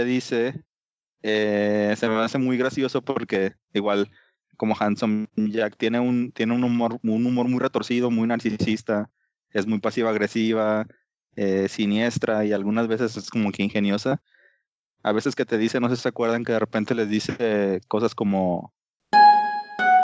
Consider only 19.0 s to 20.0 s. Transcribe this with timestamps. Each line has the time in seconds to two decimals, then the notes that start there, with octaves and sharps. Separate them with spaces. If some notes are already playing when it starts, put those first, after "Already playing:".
19.13 G#5
19.79 F#5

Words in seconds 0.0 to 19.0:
dice, eh, se me hace muy gracioso porque igual como Handsome Jack tiene un, tiene un humor, un humor muy retorcido, muy narcisista, es muy pasiva agresiva, eh, siniestra y algunas veces es como que ingeniosa a veces que te dice, no sé si se acuerdan que de repente les dice cosas como